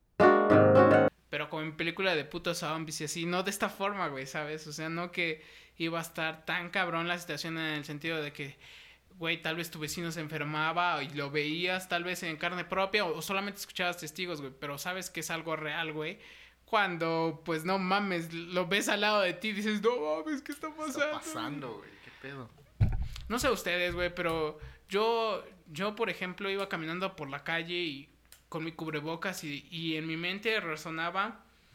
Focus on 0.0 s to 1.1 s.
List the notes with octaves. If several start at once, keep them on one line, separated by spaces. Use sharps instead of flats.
G#3 A#3 D4 F#4
G#2 C3 D#3
C4 C#4 F#4
D#3 F#5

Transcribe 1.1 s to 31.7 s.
pero como en película de putos zombies y así, no de esta forma, güey, ¿sabes? O sea, no que iba a estar tan cabrón la situación en el sentido de que, güey, tal vez tu vecino se enfermaba y lo veías tal vez en carne propia o, o solamente escuchabas testigos, güey, pero sabes que es algo real, güey. Cuando, pues no mames, lo ves al lado de ti y dices, no mames, ¿qué está ¿Qué pasando? está pasando, güey? ¿Qué pedo? No sé ustedes, güey, pero yo, yo, por ejemplo, iba caminando por la calle y con mi cubrebocas y, y en mi mente resonaba